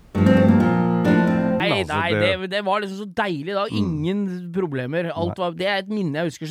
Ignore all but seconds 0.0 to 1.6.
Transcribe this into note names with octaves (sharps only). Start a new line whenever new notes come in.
G2 F3 A3
C4
A3
A#3
A#2 F3
A2 F3 D4
C4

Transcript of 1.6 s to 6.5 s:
Nei, altså, nei det- det, det var liksom så deilig da. Ingen problemer. Alt var, det er et minne jeg husker.